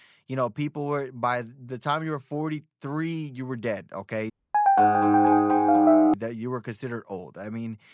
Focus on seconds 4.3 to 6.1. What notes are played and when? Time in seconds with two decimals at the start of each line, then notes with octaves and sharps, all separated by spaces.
4.54 G#5
4.66 G5
4.77 G#2 F#5
4.95 G5
5.02 G#2
5.14 G5
5.24 G#2 G#5
5.32 G5
5.50 G#2 G5
5.68 F5
5.74 G3
5.87 E5